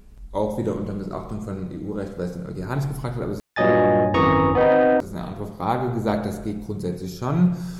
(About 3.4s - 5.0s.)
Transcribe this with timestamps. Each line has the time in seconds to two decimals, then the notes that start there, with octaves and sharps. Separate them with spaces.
3.56 G2 A#2 F#3 D#5 G#5 A6
4.13 G#1 F#2 E3 A#5 C#6 D#6
4.55 B3 C4 D#4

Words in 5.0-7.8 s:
ist eine andere Frage, gesagt, das geht grundsätzlich schon.